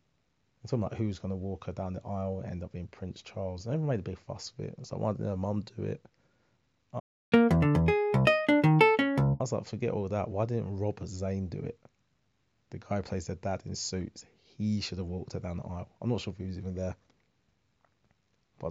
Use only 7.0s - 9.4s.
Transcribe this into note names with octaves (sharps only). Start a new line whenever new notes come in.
A#3
E2
D3
E2
G#4
C2
D#5
D4
D#3
A4
C#4
C#2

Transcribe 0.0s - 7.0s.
And talking about who's going to walk her down the aisle, and end up being Prince Charles. Everyone made a big fuss of it. It's like, why didn't her mum do it? I